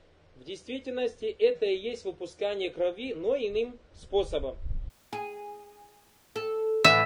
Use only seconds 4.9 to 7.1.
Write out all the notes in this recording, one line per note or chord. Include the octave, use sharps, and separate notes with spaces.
G#4
A4
A2 D3 E3 E5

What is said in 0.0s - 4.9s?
В действительности это и есть выпускание крови, но иным способом.